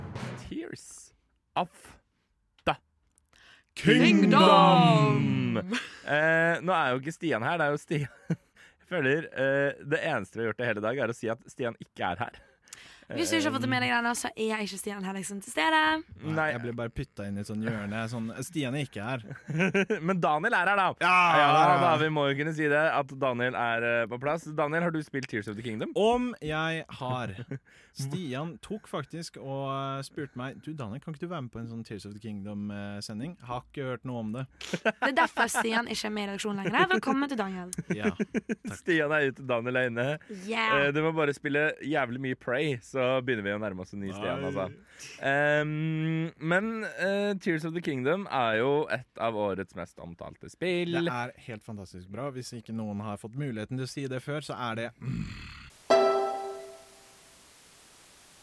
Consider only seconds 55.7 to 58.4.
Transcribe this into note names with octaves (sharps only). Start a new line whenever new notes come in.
G4 E5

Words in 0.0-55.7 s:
Tears of the Kingdom! Eh, nå er jo ikke Stian her, det er jo Stian. Jeg føler eh, Det eneste vi har gjort det hele dag, er å si at Stian ikke er her. Hvis du ikke har fått det med deg, Rana, så er jeg ikke Stian Henriksen til stede. Nei, jeg ble bare putta inn i et sånt hjørne. Sånn, Stian er ikke her. Men Daniel er her, da. Ja, da, Vi må jo kunne si det, at Daniel er eh, på plass. Daniel, har du spilt Tears of the Kingdom? Om jeg har. Stian tok faktisk og eh, spurte meg Du Daniel, kan ikke du være med på en sånn Tears of the Kingdom-sending. Har ikke hørt noe om det. Det er derfor Stian ikke er med i redaksjonen lenger. Velkommen til Daniel. Ja. Stian er ute, Daniel er inne. Yeah. Eh, du må bare spille jævlig mye Pray, så begynner vi å nærme oss en ny Stian. Altså. Um, men uh, Tears of the Kingdom er jo et av årets mest omtalte spill. Det er helt fantastisk bra. Hvis ikke noen har fått muligheten til å si det før, så er det mm,